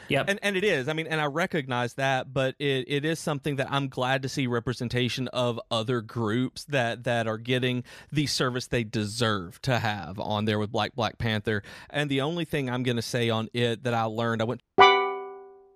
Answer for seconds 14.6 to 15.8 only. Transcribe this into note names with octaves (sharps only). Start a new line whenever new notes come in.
G4 F#5 B5 D6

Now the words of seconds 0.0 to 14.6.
Yep. And, and it is. I mean, and I recognize that, but it, it is something that I'm glad to see representation of other groups that, that are getting the service they deserve to have on there with Black Black Panther. And the only thing I'm going to say on it that I learned, I went